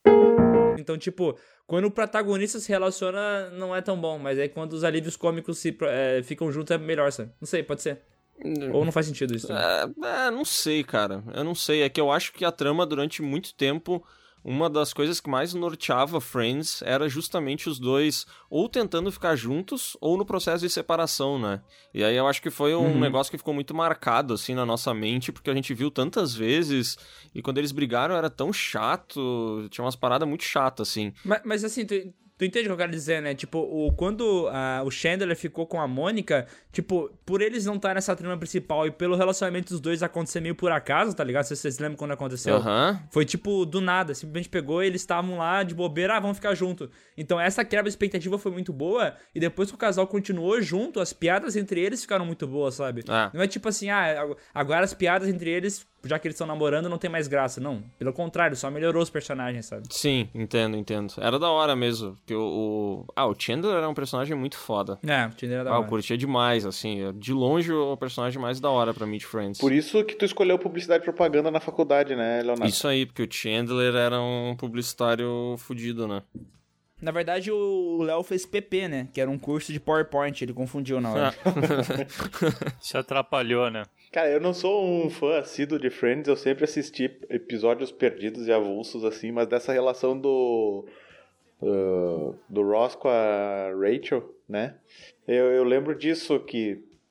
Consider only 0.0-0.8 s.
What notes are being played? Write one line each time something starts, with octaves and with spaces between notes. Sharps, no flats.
A#3 G#4
A#3
A#1
A#3